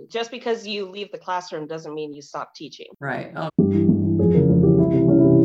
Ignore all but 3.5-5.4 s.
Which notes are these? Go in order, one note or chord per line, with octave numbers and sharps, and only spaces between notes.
G2 G4
E3
G2
E3
F2 G#4
C#3 E3 A#4
F2
C#3 E3 G4
C2 E4
C3 E3
C2 C#4
E4
C3 E3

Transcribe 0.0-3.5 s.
Just because you leave the classroom doesn't mean you stop teaching. Right. Oh